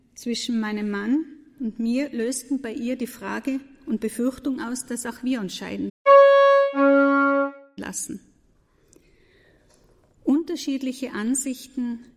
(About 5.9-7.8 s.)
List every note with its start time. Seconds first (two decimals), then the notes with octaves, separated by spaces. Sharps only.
6.06 C#5
6.74 C#4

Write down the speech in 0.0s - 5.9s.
zwischen meinem Mann und mir lösten bei ihr die Frage und Befürchtung aus, dass auch wir uns scheiden